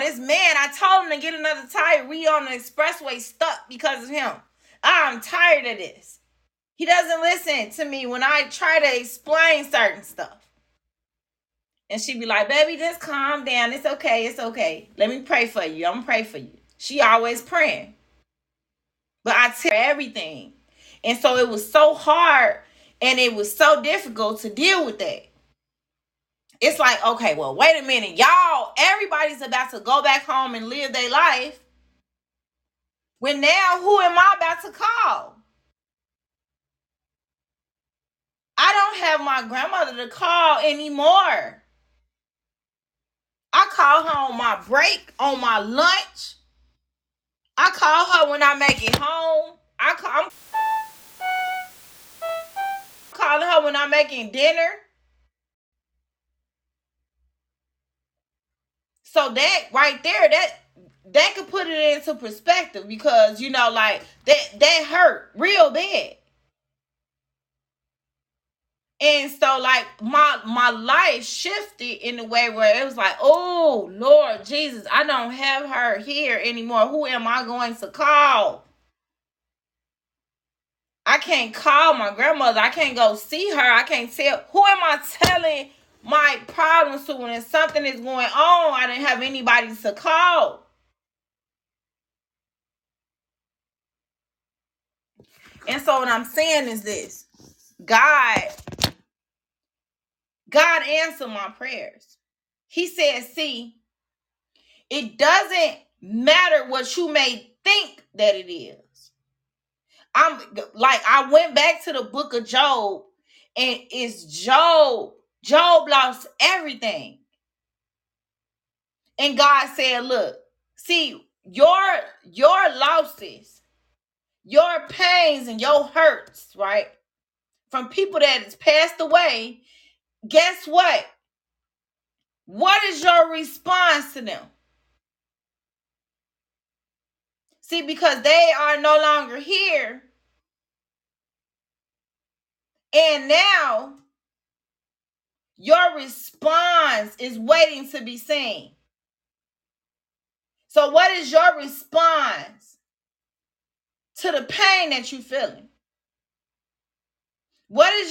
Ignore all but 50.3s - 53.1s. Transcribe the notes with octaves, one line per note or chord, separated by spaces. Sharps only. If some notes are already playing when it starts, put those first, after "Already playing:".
A5
F#5
E5
G5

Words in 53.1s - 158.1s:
calling her when I'm making dinner. So that right there, that that could put it into perspective because you know, like that that hurt real bad. And so like my my life shifted in a way where it was like, oh Lord Jesus, I don't have her here anymore. Who am I going to call? I can't call my grandmother. I can't go see her. I can't tell who am I telling my problems to when something is going on. I didn't have anybody to call. And so what I'm saying is this God, God answered my prayers. He said, see, it doesn't matter what you may think that it is. I'm like, I went back to the book of Job, and it's Job. Job lost everything. And God said, look, see, your your losses, your pains and your hurts, right? From people that has passed away, guess what? What is your response to them? See, because they are no longer here. And now your response is waiting to be seen. So, what is your response to the pain that you're feeling? What is